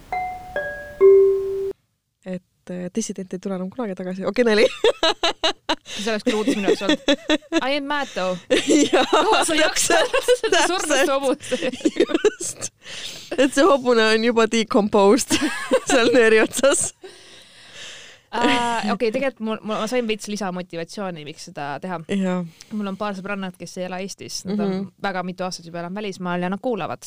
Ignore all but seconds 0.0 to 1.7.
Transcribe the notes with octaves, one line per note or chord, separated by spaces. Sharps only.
F#5
D5
G4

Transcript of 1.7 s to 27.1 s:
et äh, dissident ei tule enam kunagi tagasi. okei, nali. see oleks küll uudis minu jaoks olnud. I am mad though. jaa, jaksad seda surnud hobust. just. et see hobune on juba decomposed seal nööri otsas. Äh, okei, tegelikult mul, ma sain veits lisamotivatsiooni, miks seda teha. mul on paar sõbrannat, kes ei ela Eestis, nad on Mhm. väga mitu aastat juba elanud välismaal ja nad kuulavad.